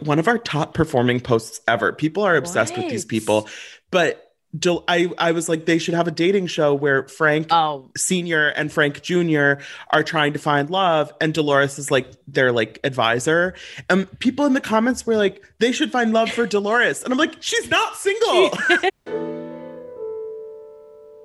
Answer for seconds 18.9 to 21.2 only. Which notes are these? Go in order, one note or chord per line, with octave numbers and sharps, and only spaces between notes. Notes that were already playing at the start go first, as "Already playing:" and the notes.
E3 B3 F#4 A4 D5
B4
C5
B4
B4
A4